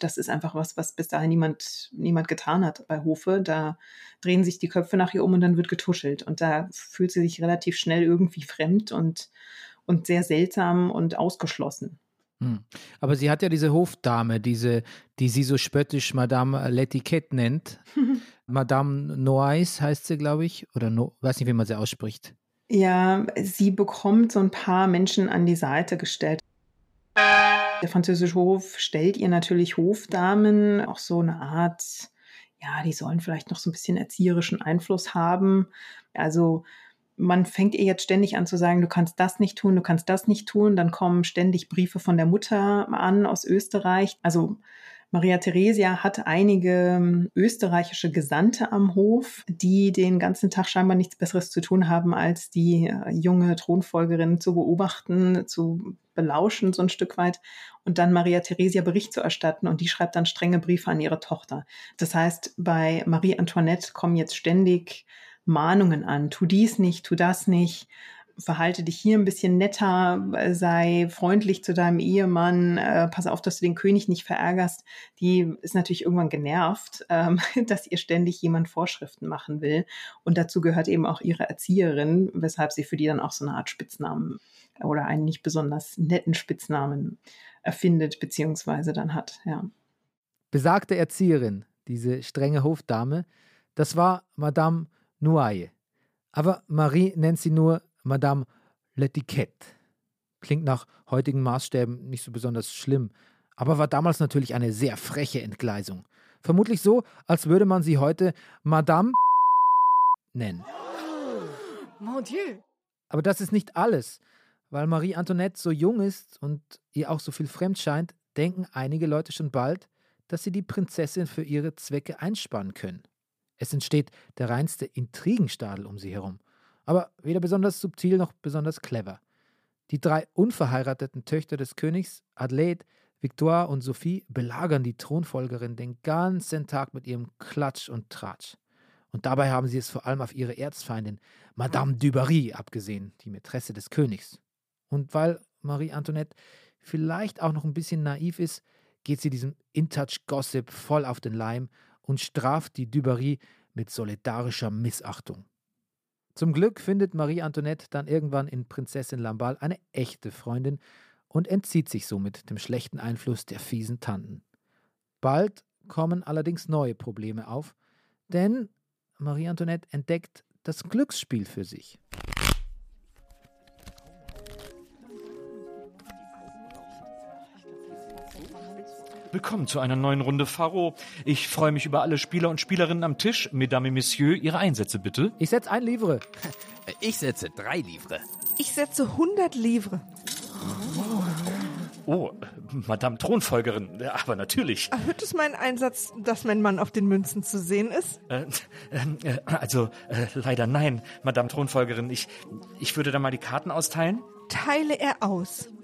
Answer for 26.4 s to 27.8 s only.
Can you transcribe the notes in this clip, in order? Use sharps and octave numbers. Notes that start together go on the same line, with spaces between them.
G#3 D#5 G5 G#5